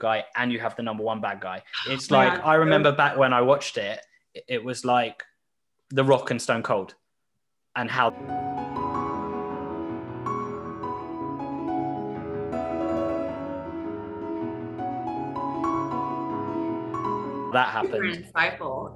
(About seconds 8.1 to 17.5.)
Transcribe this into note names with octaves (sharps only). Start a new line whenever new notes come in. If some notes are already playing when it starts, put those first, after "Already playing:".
Already playing: F#2 B3
C#3
F#5
C#3
B3 G#5
E2 B5
E2 C#6
G#3
B3
F#2
E4
B2
B2
G#3 C#6
E2
E2
B3 B5
E4
C#3
C#4 G#5
E4
F#5
C#3
G#3
E2
E2
B3 E5
E4
C#5
E2 E5
C#5
C#4 E5
F#2
F#2
E4
G#2
G#2
E4
B2
B2
C#4 F#5
E4
G#5
C#3
C#4 B5
E4
C#6
C#3
B3 B5
E4
G#2
E4
B2
B2
C#6
G#3 B5
C#4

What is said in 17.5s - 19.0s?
that happened. insightful.